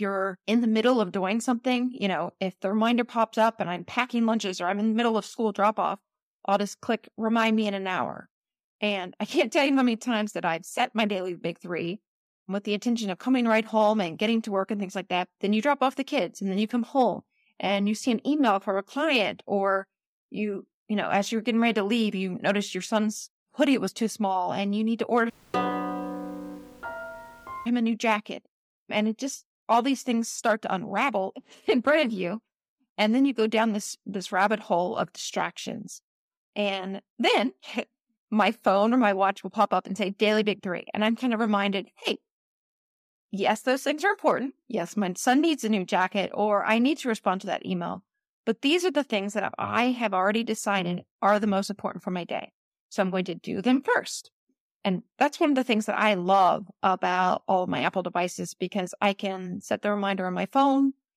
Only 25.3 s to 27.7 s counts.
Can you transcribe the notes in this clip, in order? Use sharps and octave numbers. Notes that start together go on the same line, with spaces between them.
F#3 B3 D4 C5
E5 A#5 F6
C6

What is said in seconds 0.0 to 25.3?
you're in the middle of doing something, you know, if the reminder pops up and I'm packing lunches or I'm in the middle of school drop off, I'll just click remind me in an hour. And I can't tell you how many times that I've set my daily big three with the intention of coming right home and getting to work and things like that. Then you drop off the kids and then you come home and you see an email from a client or you, you know, as you're getting ready to leave, you notice your son's hoodie was too small and you need to order